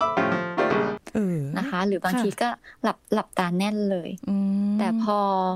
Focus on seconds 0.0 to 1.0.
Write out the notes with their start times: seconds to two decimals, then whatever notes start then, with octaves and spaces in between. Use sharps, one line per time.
0.01 E5 B5 D6 E6
0.17 A2 F3 C#4 F4 G4
0.32 F3
0.57 D#3 A3 F4 G4 C5 D5
0.70 A#1 C#3 G3 G#3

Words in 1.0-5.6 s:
เออนะคะ หรือบางค่ะทีก็หลับหลับตาแน่นเลยอืมแต่พอ